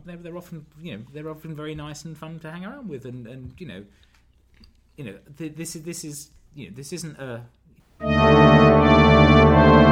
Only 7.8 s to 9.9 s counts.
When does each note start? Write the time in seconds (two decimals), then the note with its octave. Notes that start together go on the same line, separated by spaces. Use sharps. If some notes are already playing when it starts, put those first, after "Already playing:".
8.02 D#2 D3 A3 D#5
8.76 D5
9.49 C5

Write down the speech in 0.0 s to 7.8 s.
They're, they're often, you know, they're often very nice and fun to hang around with, and and you know, you know, this is this is you know, this isn't a.